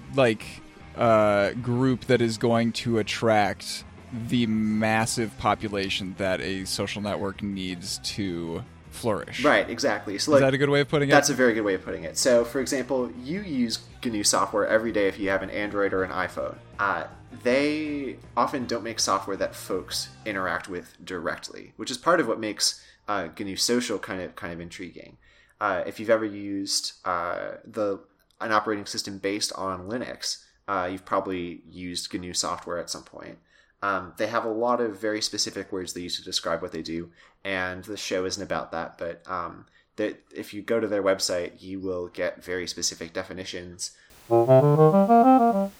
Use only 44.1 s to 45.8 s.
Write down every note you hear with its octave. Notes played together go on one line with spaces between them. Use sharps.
A#2
C3
D3
D#3
G3
A#3
C4
A#3
G3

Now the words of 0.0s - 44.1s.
like uh, group that is going to attract the massive population that a social network needs to flourish. Right, exactly. So like, is that a good way of putting it? That's a very good way of putting it. So, for example, you use GNU software every day if you have an Android or an iPhone. Uh, they often don't make software that folks interact with directly, which is part of what makes uh, GNU Social kind of kind of intriguing. Uh, if you've ever used uh, the an operating system based on Linux, uh, you've probably used GNU software at some point. Um, they have a lot of very specific words they use to describe what they do, and the show isn't about that. But um, if you go to their website, you will get very specific definitions